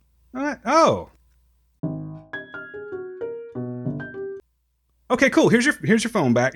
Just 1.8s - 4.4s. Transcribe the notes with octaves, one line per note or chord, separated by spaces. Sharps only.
G#1
G#6
F6
G#4
F#4
A#4
B2
G1
G6
G4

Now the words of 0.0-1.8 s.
right. oh,